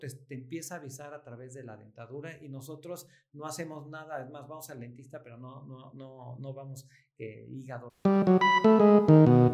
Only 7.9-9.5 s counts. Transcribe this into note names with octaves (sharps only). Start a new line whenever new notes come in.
G3
F#3
B5
A3
G#3
D#3
B2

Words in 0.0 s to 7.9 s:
te, empieza a avisar a través de la dentadura y nosotros no hacemos nada, es más, vamos al dentista, pero no, no, no, no vamos que hígado,